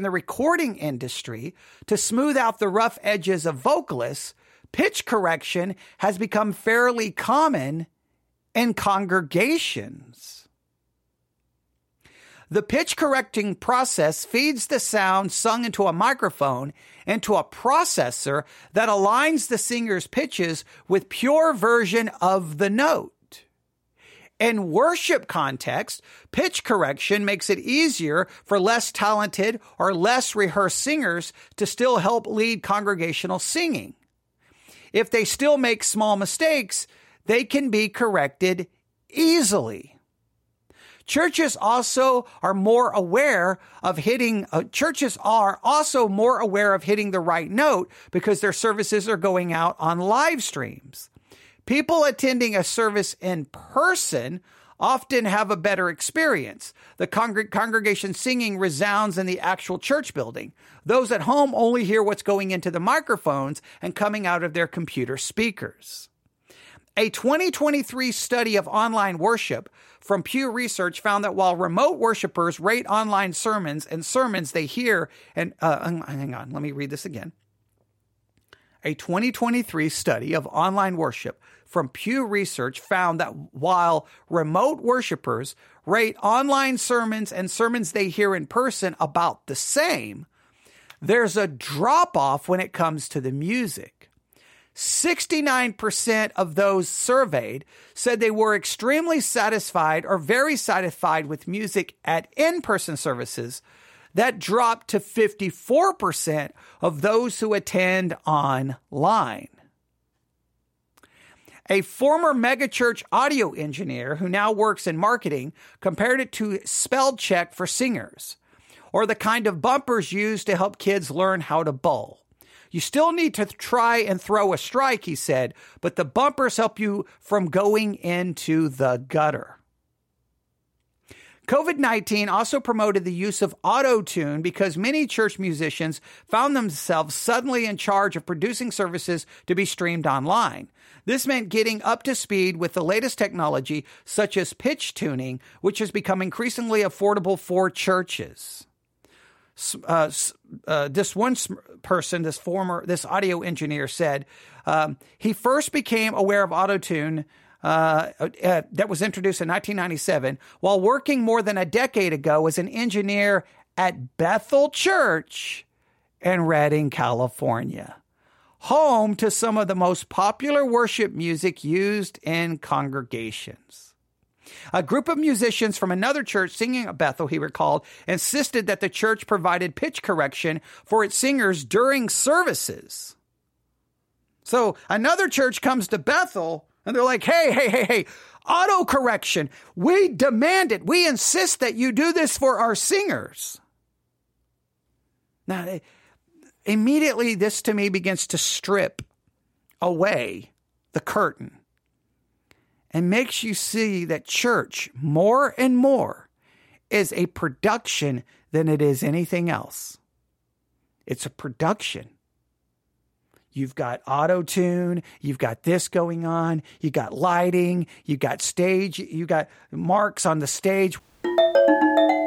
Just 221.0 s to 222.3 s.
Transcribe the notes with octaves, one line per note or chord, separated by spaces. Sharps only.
F4
E5
C#5
D#4
D#4
E5
F#5